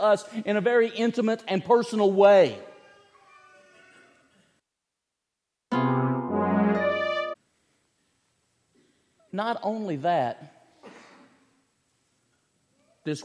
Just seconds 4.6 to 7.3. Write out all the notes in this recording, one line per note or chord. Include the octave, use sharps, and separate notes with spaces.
C3 B3 F4 G#4
F#2 G#3
D5 D#5